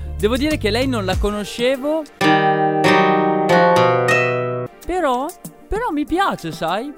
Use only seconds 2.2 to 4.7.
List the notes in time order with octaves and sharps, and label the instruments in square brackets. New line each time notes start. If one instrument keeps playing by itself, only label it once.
[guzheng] D#3 G3
F#3 G3 D#4
F3 F#4
B2
D#5 E5